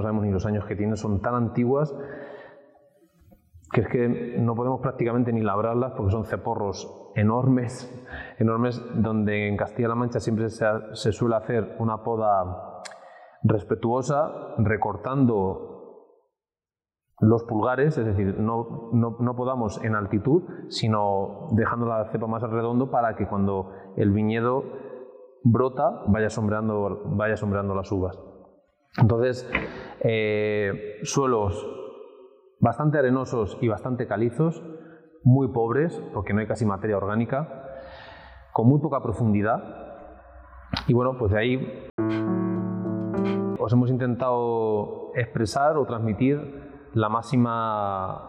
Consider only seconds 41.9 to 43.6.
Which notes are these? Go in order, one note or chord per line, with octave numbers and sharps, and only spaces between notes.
A2
F#3
A2
A2
G3